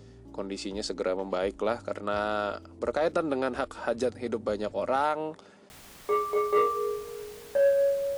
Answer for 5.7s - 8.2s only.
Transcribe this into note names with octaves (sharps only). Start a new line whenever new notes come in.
G#4
G#4
G#4
A#4
C#5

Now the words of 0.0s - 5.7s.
kondisinya segera membaik lah karena berkaitan dengan hak hajat hidup banyak orang